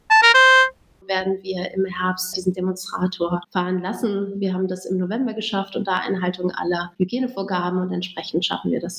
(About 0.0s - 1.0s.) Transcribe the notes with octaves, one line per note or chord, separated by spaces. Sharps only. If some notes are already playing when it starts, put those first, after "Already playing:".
A5
A#4
C5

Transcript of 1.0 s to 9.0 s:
werden wir im Herbst diesen Demonstrator fahren lassen. Wir haben das im November geschafft unter Einhaltung aller Hygienevorgaben und entsprechend schaffen wir das